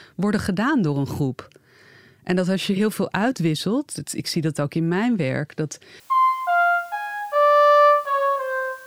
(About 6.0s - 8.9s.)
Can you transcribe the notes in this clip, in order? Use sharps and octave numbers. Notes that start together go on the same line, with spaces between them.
C6
F5
G#5
D5
C#5
C5